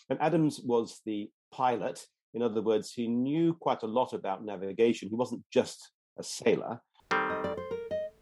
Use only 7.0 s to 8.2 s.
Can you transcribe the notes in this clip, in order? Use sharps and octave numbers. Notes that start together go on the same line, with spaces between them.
D#3 G3 C4 A4
D#5
D5
C5
A#4
D#5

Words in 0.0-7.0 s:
And Adams was the pilot. In other words, he knew quite a lot about navigation. He wasn't just a sailor.